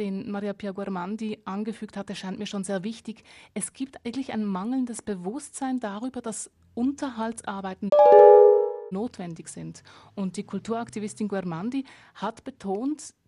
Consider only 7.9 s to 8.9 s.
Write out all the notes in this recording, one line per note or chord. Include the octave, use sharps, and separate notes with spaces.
D5
G#5
B4
G#4
A#4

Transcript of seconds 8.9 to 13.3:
notwendig sind. Und die Kulturaktivistin Guermandi hat betont,